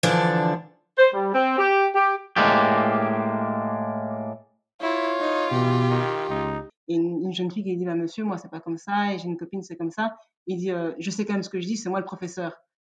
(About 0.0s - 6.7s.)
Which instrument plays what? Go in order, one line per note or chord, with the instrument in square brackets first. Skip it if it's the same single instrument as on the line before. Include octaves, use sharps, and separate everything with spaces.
[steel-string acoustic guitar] D3 E3 F3 D4 D5
[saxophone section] C5
G3
C4
G4
G4
[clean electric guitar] A2 G#3 A#3 D4 G4
[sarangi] E4 [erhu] F4 [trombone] C#5
[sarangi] D#4
[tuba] B2 [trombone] E3 [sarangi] G4
[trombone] D#3
[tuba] C#2 [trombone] D#4